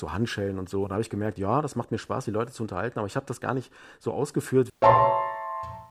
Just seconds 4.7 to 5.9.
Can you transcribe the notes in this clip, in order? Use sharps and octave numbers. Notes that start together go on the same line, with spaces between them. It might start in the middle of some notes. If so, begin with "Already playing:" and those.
C#5 E5 A5 A#5 C6